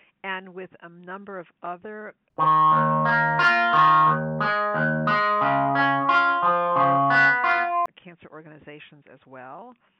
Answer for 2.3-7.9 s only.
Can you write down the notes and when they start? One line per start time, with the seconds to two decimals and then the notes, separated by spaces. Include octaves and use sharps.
2.38 D#3
2.72 D#2
3.05 A#3
3.39 F4
3.73 D#3
4.07 D#2
4.40 G#3
4.74 D#2
5.07 G#3
5.41 C#3
5.75 C#4
6.09 F4
6.43 F3
6.76 C#3
7.10 B3
7.44 F4